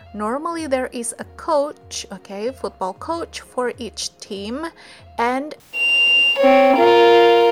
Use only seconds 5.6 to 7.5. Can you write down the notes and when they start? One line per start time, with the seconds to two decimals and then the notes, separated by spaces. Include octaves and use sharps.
5.77 F7
6.39 C4 C#5
6.77 F4 A#4